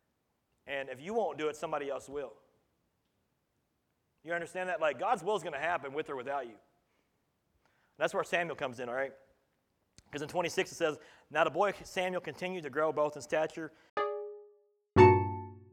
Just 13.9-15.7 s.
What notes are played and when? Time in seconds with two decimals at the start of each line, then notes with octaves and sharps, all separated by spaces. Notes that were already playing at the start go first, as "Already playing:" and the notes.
13.97 G#4 D5
14.96 G2 A#2 F#4 A5 A#5 C#7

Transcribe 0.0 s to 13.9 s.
And if you won't do it, somebody else will. You understand that? Like, God's will is going to happen with or without you. That's where Samuel comes in, all right? Because in 26 it says, Now the boy Samuel continued to grow both in stature